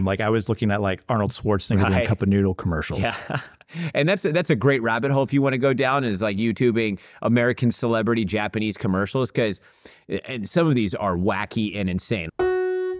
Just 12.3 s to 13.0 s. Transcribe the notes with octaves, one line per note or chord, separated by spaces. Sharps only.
F#4